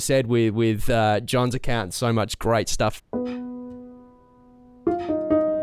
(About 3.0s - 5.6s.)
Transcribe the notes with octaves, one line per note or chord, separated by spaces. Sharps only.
B3 B4
F4
D#4
D#4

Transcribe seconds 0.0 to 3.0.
said with with uh, John's account, so much great stuff